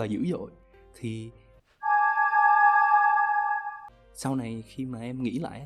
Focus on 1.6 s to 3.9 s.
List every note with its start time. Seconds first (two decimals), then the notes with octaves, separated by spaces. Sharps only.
1.83 G#5 A5 D6 G#6